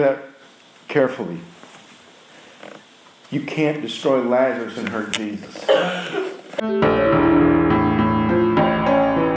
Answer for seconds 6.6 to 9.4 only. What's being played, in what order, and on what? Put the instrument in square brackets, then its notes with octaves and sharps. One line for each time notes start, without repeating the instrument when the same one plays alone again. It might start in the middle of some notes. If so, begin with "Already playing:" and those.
Already playing: [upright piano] A3
[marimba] G4
[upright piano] A#1 [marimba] A4
[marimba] C#5
E4
[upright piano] E1 [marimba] D4
[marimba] E4
D4
[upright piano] E1
[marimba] E4
[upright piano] A2
A2
F3
A1
[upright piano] C#4 [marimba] D5
[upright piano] E3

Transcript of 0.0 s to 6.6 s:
that carefully. You can't destroy Lazarus and hurt Jesus.